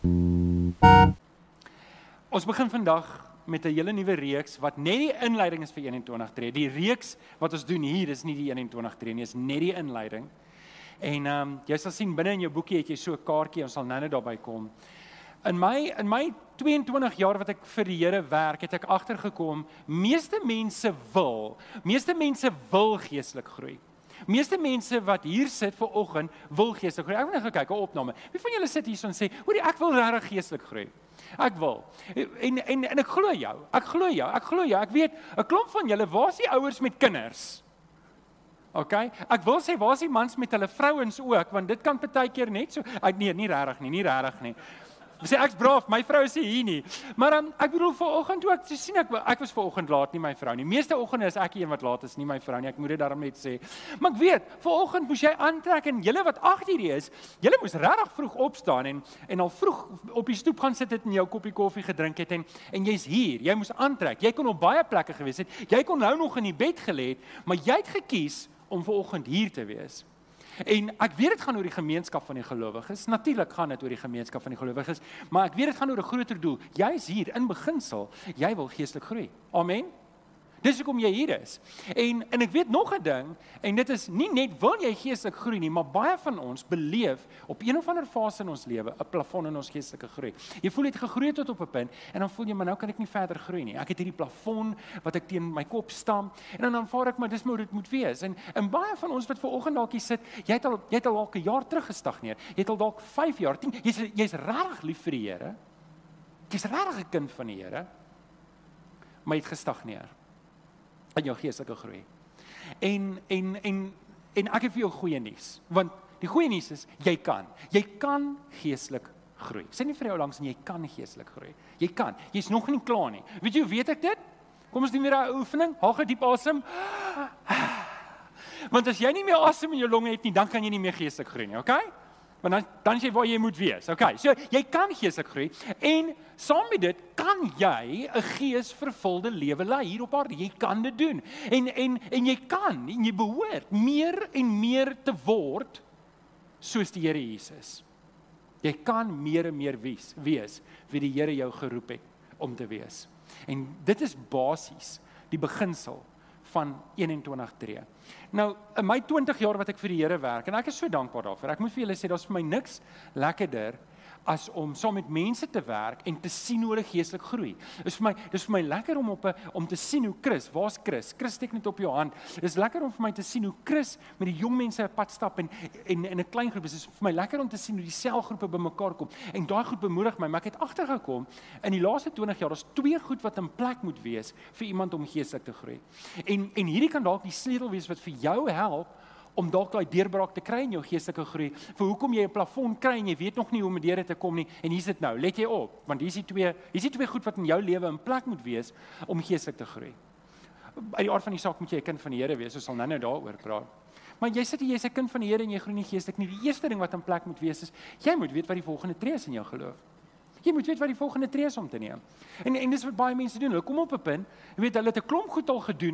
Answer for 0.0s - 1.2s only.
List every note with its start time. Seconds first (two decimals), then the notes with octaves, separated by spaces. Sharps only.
0.04 F2
0.83 C2 F#2 D#3 A#4 F#5 A#5